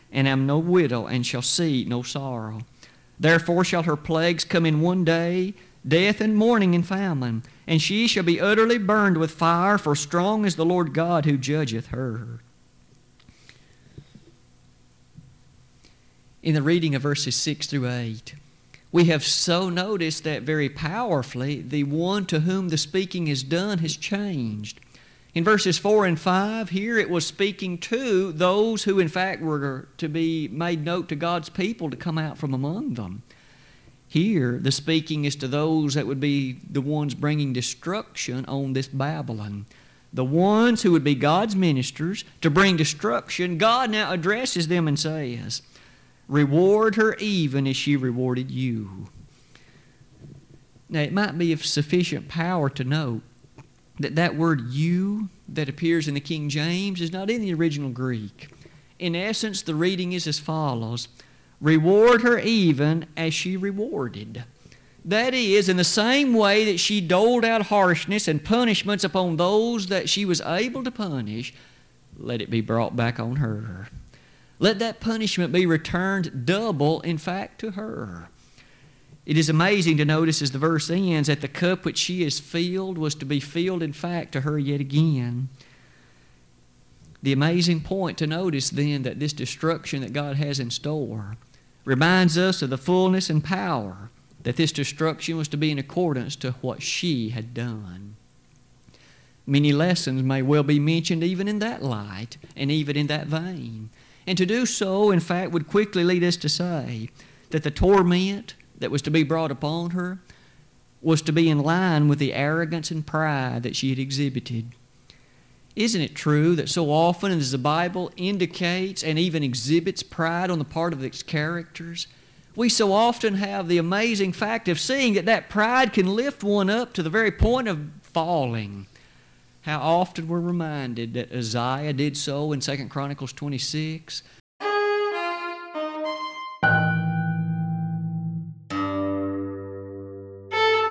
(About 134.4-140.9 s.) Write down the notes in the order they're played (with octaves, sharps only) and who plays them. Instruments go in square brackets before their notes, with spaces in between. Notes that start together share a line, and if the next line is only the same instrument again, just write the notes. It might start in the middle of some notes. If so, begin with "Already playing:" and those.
[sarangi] G#4
F4
D#4
C6
[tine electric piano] A2 D#3 E3 [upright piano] G5 F#6
[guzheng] G2
[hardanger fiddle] A4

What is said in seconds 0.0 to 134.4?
and am no widow, and shall see no sorrow. Therefore shall her plagues come in one day, death and mourning and famine, and she shall be utterly burned with fire, for strong is the Lord God who judgeth her. In the reading of verses 6 through 8, we have so noticed that very powerfully the one to whom the speaking is done has changed. In verses 4 and 5, here it was speaking to those who, in fact, were to be made note to God's people to come out from among them. Here, the speaking is to those that would be the ones bringing destruction on this Babylon. The ones who would be God's ministers to bring destruction, God now addresses them and says, Reward her even as she rewarded you. Now, it might be of sufficient power to note that that word you that appears in the King James is not in the original Greek. In essence, the reading is as follows Reward her even as she rewarded. That is, in the same way that she doled out harshness and punishments upon those that she was able to punish, let it be brought back on her. Let that punishment be returned double, in fact, to her. It is amazing to notice as the verse ends that the cup which she has filled was to be filled, in fact, to her yet again. The amazing point to notice then that this destruction that God has in store reminds us of the fullness and power that this destruction was to be in accordance to what she had done. Many lessons may well be mentioned even in that light and even in that vein. And to do so, in fact, would quickly lead us to say that the torment that was to be brought upon her was to be in line with the arrogance and pride that she had exhibited. Isn't it true that so often as the Bible indicates and even exhibits pride on the part of its characters, we so often have the amazing fact of seeing that that pride can lift one up to the very point of falling. How often we're reminded that Uzziah did so in 2 Chronicles 26.